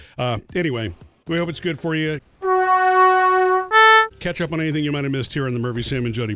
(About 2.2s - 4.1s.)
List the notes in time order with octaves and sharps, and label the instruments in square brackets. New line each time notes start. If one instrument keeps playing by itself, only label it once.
[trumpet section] F#4
[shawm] A4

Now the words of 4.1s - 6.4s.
Catch up on anything you might have missed here on the Murphy Sam and Jody